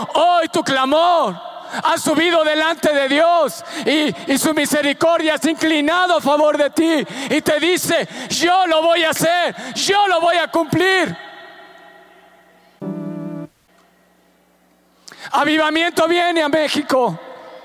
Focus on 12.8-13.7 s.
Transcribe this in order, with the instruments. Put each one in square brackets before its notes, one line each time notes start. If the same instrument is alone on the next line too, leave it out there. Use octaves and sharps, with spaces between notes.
[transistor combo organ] E3 D4 [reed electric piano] F#3 G3